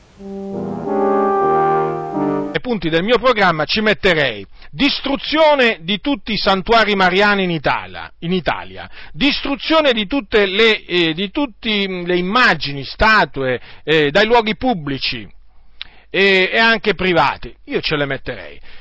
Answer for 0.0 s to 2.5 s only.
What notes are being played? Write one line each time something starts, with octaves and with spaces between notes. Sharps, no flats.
G3
E2 A#2
G#3 C#4 D4 G4
D#2 F4 A#4
D3 G3 D4 D#4